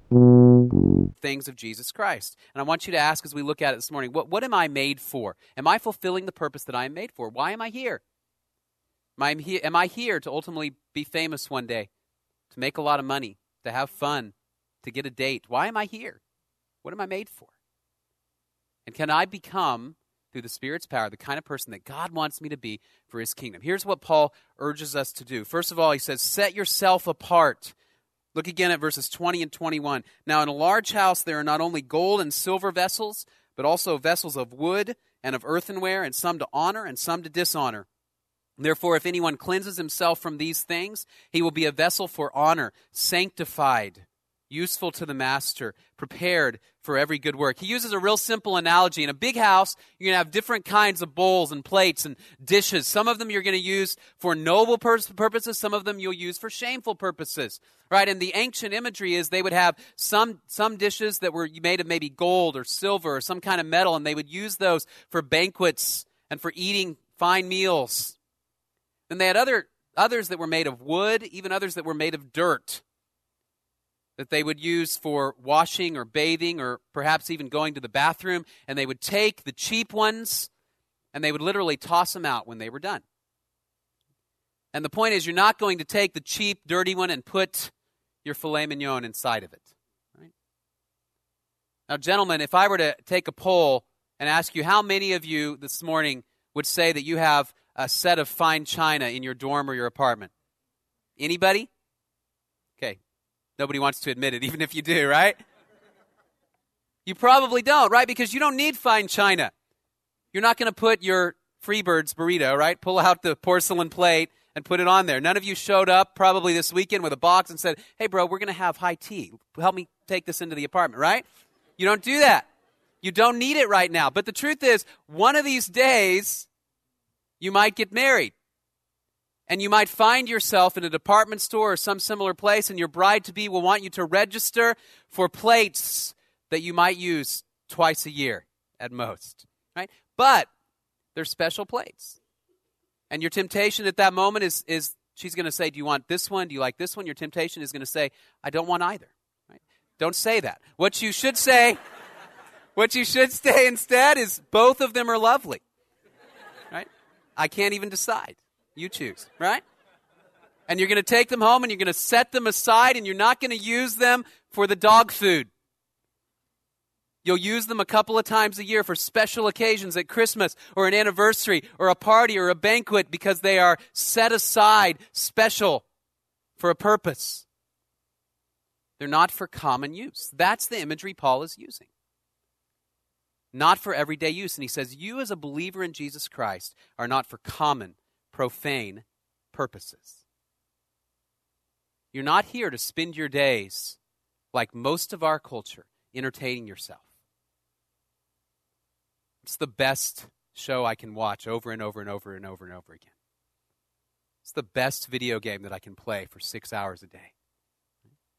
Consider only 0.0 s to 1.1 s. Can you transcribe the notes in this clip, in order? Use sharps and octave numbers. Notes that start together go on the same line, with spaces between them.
B2
F#1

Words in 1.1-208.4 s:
things of Jesus Christ. And I want you to ask as we look at it this morning, what, what am I made for? Am I fulfilling the purpose that I am made for? Why am I here? Am I, here to ultimately be famous one day, to make a lot of money, to have fun, to get a date? Why am I here? What am I made for? And can I become through the Spirit's power, the kind of person that God wants me to be for His kingdom. Here's what Paul urges us to do. First of all, he says, Set yourself apart. Look again at verses 20 and 21. Now, in a large house, there are not only gold and silver vessels, but also vessels of wood and of earthenware, and some to honor and some to dishonor. Therefore, if anyone cleanses himself from these things, he will be a vessel for honor, sanctified useful to the master, prepared for every good work. He uses a real simple analogy. In a big house, you're going to have different kinds of bowls and plates and dishes. Some of them you're going to use for noble purposes, some of them you'll use for shameful purposes. Right? And the ancient imagery is they would have some, some dishes that were made of maybe gold or silver or some kind of metal, and they would use those for banquets and for eating fine meals. Then they had other, others that were made of wood, even others that were made of dirt that they would use for washing or bathing or perhaps even going to the bathroom, and they would take the cheap ones and they would literally toss them out when they were done. And the point is, you're not going to take the cheap, dirty one and put your filet mignon inside of it. Right? Now, gentlemen, if I were to take a poll and ask you how many of you this morning would say that you have a set of fine china in your dorm or your apartment? Anybody? Okay. Nobody wants to admit it, even if you do, right? You probably don't, right? Because you don't need fine china. You're not going to put your Freebirds burrito, right? Pull out the porcelain plate and put it on there. None of you showed up probably this weekend with a box and said, hey, bro, we're going to have high tea. Help me take this into the apartment, right? You don't do that. You don't need it right now. But the truth is, one of these days, you might get married. And you might find yourself in a department store or some similar place, and your bride to be will want you to register for plates that you might use twice a year at most. Right? But they're special plates. And your temptation at that moment is, is she's going to say, Do you want this one? Do you like this one? Your temptation is going to say, I don't want either. Right? Don't say that. What you should say, what you should say instead is, Both of them are lovely. I can't even decide. You choose, right? And you're going to take them home and you're going to set them aside and you're not going to use them for the dog food. You'll use them a couple of times a year for special occasions at Christmas or an anniversary or a party or a banquet because they are set aside special for a purpose. They're not for common use. That's the imagery Paul is using. Not for everyday use. And he says, You as a believer in Jesus Christ are not for common, profane purposes. You're not here to spend your days like most of our culture entertaining yourself. It's the best show I can watch over and over and over and over and over again. It's the best video game that I can play for six hours a day.